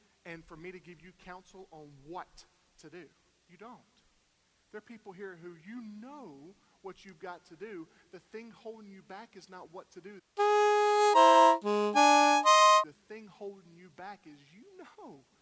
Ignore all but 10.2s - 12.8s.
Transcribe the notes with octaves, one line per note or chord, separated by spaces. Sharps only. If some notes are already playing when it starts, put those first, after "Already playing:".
G#4
E4 C5 A#5
G#3
D4 G#5
D#5 C6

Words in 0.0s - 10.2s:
and for me to give you counsel on what to do. You don't. There are people here who you know what you've got to do. The thing holding you back is not what to do.